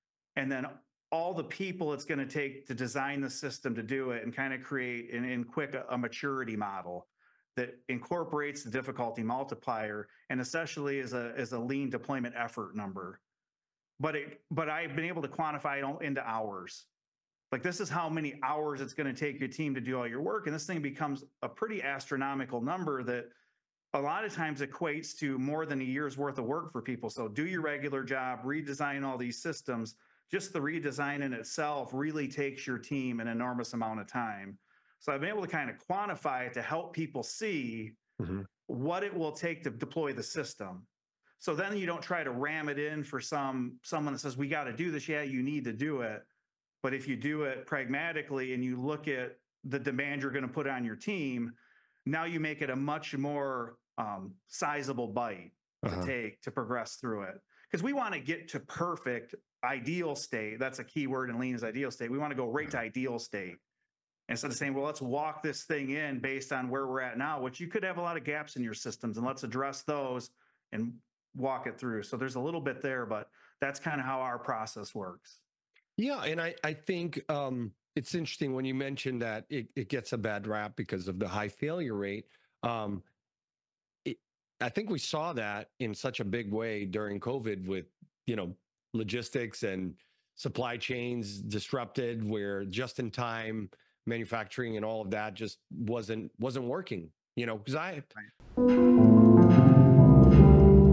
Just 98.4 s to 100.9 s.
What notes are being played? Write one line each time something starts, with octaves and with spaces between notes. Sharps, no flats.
B3
F4
A2
F4
F3
C3
C3
C2
D2
G3
G3